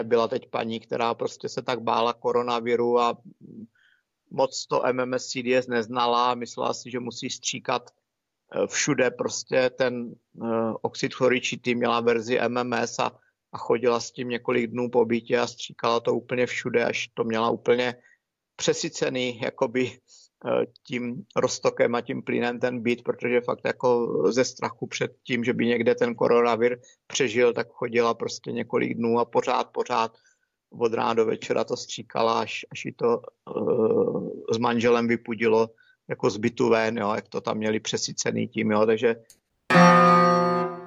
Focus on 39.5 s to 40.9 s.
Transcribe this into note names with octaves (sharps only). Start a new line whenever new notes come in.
B2 F3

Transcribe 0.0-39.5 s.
Byla teď paní, která prostě se tak bála koronaviru a moc to MMS CDS neznala, myslela si, že musí stříkat všude prostě ten uh, oxid chloričitý měla verzi MMS a, a chodila s tím několik dnů po bytě a stříkala to úplně všude, až to měla úplně přesycený jakoby uh, tím roztokem a tím plynem ten byt, protože fakt jako ze strachu před tím, že by někde ten koronavir přežil, tak chodila prostě několik dnů a pořád, pořád od rána do večera to stříkala, až, až ji to uh, s manželem vypudilo jako z bytu ven, jo, jak to tam měli přesycený tím, jo, takže